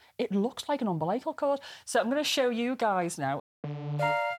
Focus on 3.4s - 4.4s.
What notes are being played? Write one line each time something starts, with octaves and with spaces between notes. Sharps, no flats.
D3
D5 F5 A#5